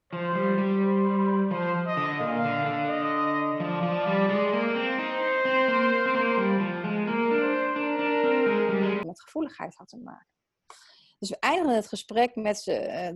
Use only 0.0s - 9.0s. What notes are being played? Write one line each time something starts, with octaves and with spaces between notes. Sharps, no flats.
F3 C5
G3
G3
C5
F3 C5
D#5
D3
A#2 F5
D3
D3
D#5
F3 D5
F3
G3
G#3
A#3
C4
D#4 C5
C4
A#3
C4
A#3
G3
F3
G#3
A#3 A#4
D4
C5
D4 A#4
D4
C4
G#3
G3
G#3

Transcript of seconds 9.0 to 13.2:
met gevoeligheid had te maken. Dus we eindigden het gesprek met ze, eh,